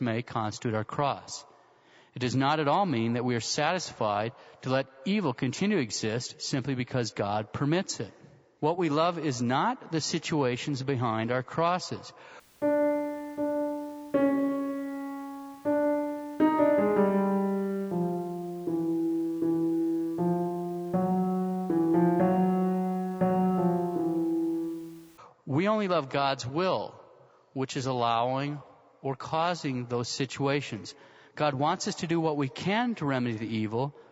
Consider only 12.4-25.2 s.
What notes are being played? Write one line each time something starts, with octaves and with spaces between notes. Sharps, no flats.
D4
D4
C#4
D4
D#4
D4
G#3
G3
F3
E3
E3
F3
F#3
E3
F3
F#3
F#3
F3
E3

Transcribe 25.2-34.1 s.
We only love God's will, which is allowing or causing those situations. God wants us to do what we can to remedy the evil